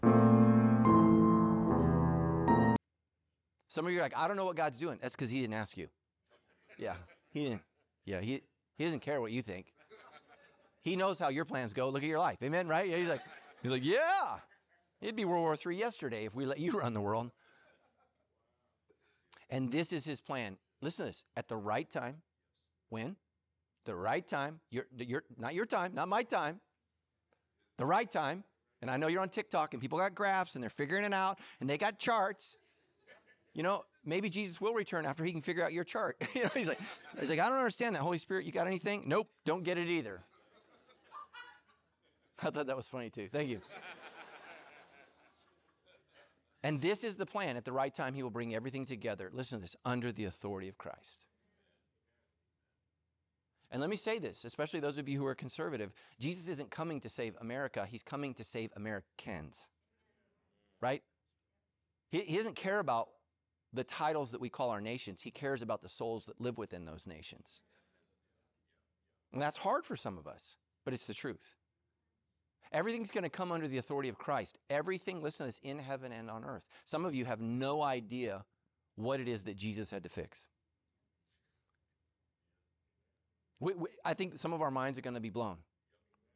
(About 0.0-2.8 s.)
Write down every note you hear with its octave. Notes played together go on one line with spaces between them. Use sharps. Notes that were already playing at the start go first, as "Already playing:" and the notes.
A#2 A3 C4
F2 E3 A3 C6
E2 C3 E3
A#2 A3 C4 A#5